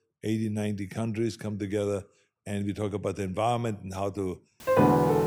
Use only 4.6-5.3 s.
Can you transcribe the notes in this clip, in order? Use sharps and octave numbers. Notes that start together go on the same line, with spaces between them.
C5
E1 E2 D3 B4
A4